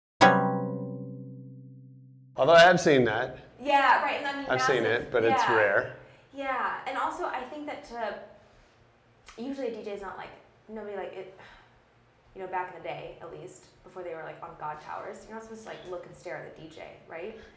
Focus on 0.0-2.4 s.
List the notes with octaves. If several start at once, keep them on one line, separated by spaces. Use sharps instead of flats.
C3 F#3 G3 B3 C#4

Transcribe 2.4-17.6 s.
Although I have seen that, Yeah, right. And I mean, I've seen it, but it's rare. Yeah, and also I think that to usually a DJ is not like nobody like it. You know, back in the day, at least before they were like on God towers, you're not supposed to like look and stare at the DJ, right?